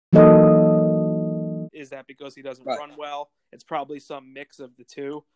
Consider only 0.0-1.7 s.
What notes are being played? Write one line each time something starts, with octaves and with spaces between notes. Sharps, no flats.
E3 F#3 A#3 D#4 A4 D#5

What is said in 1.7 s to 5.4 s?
Is that because he doesn't right. run well? It's probably some mix of the two.